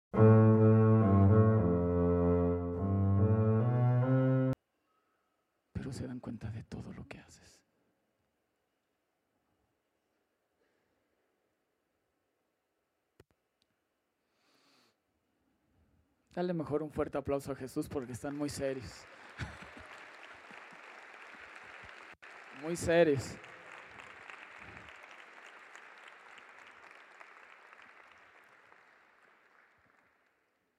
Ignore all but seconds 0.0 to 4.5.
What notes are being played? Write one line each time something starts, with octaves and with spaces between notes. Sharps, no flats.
A2
A2
G2
A2
F2
G2
A2
B2
C3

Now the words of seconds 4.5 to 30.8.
pero se dan cuenta de todo lo que haces. Dale mejor un fuerte aplauso a Jesús porque están muy serios. Muy serios.